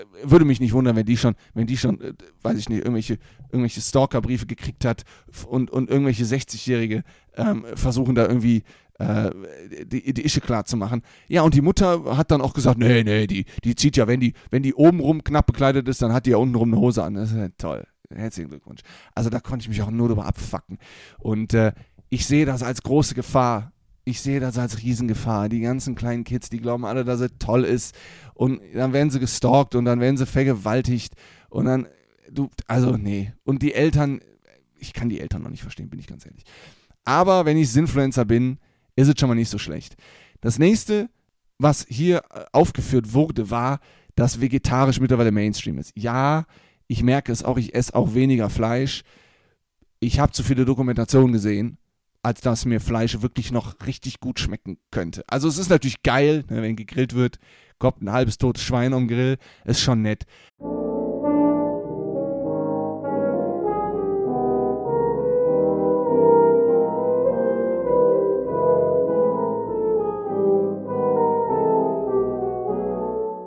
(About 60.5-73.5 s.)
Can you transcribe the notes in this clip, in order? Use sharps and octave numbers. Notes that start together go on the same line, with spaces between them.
A#1 A#2 F3 A3 C4 D4
C#4
A#1 G#2 E3 G#3 D4
C2 C3 D#3
C#4
G#2 D#3 G#3 C4 C#4
G2 D#3 G#3 B3 C#4
F4
A1 G2 D3 F3 G#4
G4
C#2 C3 D#3 G#3 B3
C#2 C#3 E3 A3 C4 A#4
B4
D#2 D#3 G3 C4
B4
G2 E3 A3 C4 A#4
A2 F3 G#3 C4
B4
C2 A#2 F3 A#3 C5
C2 C3 D#3 G3 C4 B4
C5
F#2 C#3 E3 G#3 B4
B4
A2 E3 G#3 C4 B4
A#4
A#1 G#2 F3 A4
G#4
G#2 E3 G3 C4 G4
C5
G#2 D#3 G3 B3 B4
A#4
C2 C3 E3 G#3 C4 A4
G#4
B1 B2 G#3 G4
F#4
B1 B2 F#3 A3 G#4
A4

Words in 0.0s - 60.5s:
würde mich nicht wundern, wenn die schon, wenn die schon, äh, weiß ich nicht, irgendwelche, irgendwelche Stalker-Briefe gekriegt hat und, und irgendwelche 60-Jährige ähm, versuchen da irgendwie äh, die, die Ische klar zu machen. Ja, und die Mutter hat dann auch gesagt, nee, nee, die, die zieht ja, wenn die, wenn die obenrum knapp bekleidet ist, dann hat die ja untenrum eine Hose an. Das ist ja toll. Herzlichen Glückwunsch. Also da konnte ich mich auch nur drüber abfacken. Und äh, ich sehe das als große Gefahr ich sehe das als Riesengefahr. Die ganzen kleinen Kids, die glauben alle, dass er toll ist. Und dann werden sie gestalkt und dann werden sie vergewaltigt. Und dann, du, also nee. Und die Eltern, ich kann die Eltern noch nicht verstehen, bin ich ganz ehrlich. Aber wenn ich Sinfluencer bin, ist es schon mal nicht so schlecht. Das nächste, was hier äh, aufgeführt wurde, war, dass vegetarisch mittlerweile Mainstream ist. Ja, ich merke es auch, ich esse auch weniger Fleisch. Ich habe zu viele Dokumentationen gesehen als dass mir Fleisch wirklich noch richtig gut schmecken könnte. Also es ist natürlich geil, ne, wenn gegrillt wird, kommt ein halbes totes Schwein am Grill, ist schon nett.